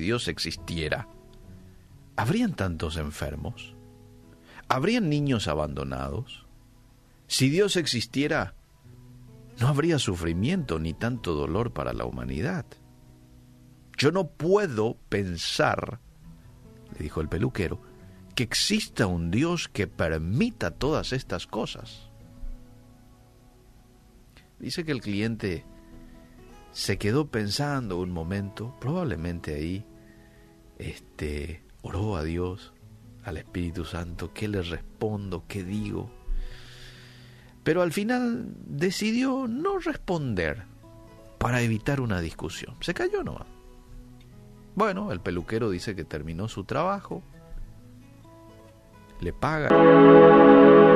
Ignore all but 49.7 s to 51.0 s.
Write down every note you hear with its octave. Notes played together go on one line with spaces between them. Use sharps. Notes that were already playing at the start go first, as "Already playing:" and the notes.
Already playing: E3 G#3 C#4